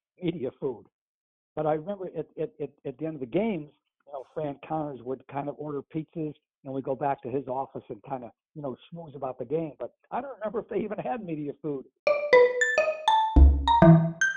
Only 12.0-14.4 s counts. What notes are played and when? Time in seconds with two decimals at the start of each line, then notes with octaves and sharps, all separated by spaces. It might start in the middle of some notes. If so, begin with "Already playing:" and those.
12.07 D5
12.33 B4
12.61 A6
12.78 D#5
13.08 A5
13.36 C#2
13.68 A#5
13.82 E3
14.21 G6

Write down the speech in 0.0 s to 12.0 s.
media food. But I remember at at at, at the end of the games, you know, Fran Connors would kind of order pizzas, and we go back to his office and kind of you know schmooze about the game. But I don't remember if they even had media food